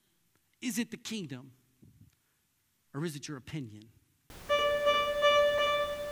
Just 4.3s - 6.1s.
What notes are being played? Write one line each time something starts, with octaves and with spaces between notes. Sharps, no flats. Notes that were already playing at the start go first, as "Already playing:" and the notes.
D5
D5
D5
D5